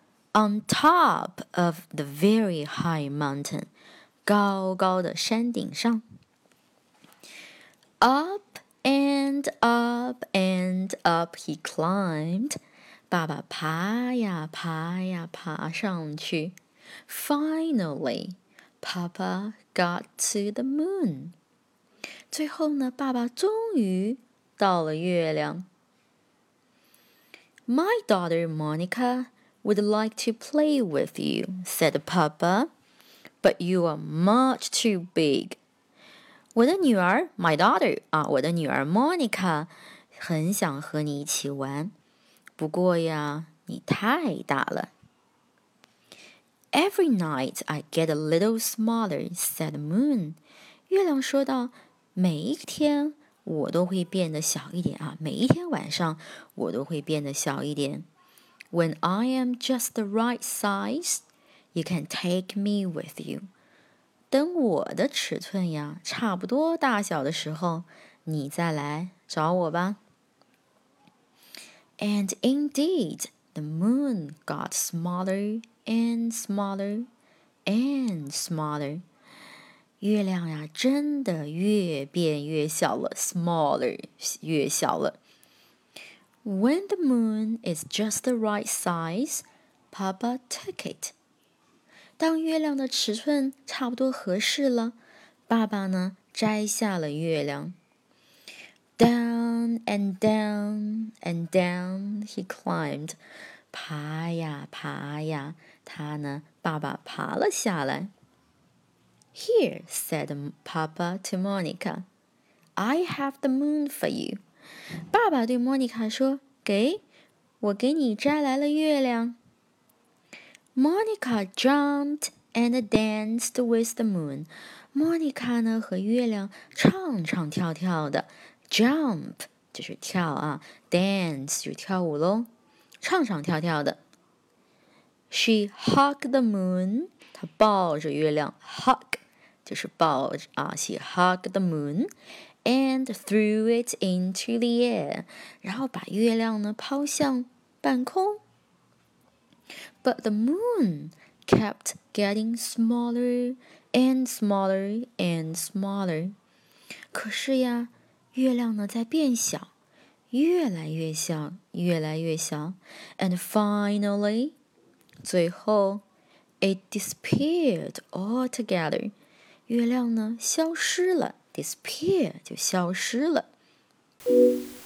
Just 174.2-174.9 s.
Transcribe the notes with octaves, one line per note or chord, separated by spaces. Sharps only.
B3 D4 F#4 B4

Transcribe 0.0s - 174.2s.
on top of the very high mountain，高高的山顶上。Up and up and up he climbed. 爸爸爬呀爬呀爬上去。Finally, Papa got to the moon. 最后呢，爸爸终于到了月亮。My daughter Monica would like to play with you, said Papa, but you are much too big. 我的女儿，my daughter 啊，我的女儿 Monica 很想和你一起玩，不过呀，你太大了。Every night I get a little smaller," said the moon. 月亮说道：“每一天我都会变得小一点啊，每一天晚上我都会变得小一点。When I am just the right size, you can take me with you.” 等我的尺寸呀差不多大小的时候，你再来找我吧。And indeed, the moon got smaller and smaller and smaller. 月亮呀，真的越变越小了，smaller 越小了。When the moon is just the right size, Papa took it. 当月亮的尺寸差不多合适了，爸爸呢摘下了月亮。Down and down and down he climbed. 爬呀爬呀，他呢，爸爸爬了下来。Here, said Papa to Monica, I have the moon for you. 爸爸对莫妮卡说：“给，我给你摘来了月亮。” Monica jumped and danced with the moon. 莫妮卡呢和月亮唱唱跳跳的。Jump 就是跳啊，dance 就跳舞喽，唱唱跳跳的。She hugged the moon. 她抱着月亮，hug 就是抱着啊。She hugged the moon and threw it into the air. 然后把月亮呢抛向半空。But the moon kept getting smaller and smaller and smaller. 可是呀，月亮呢在变小，越来越小，越来越小。And finally，最后，it disappeared altogether。月亮呢消失了，disappear 就消失了。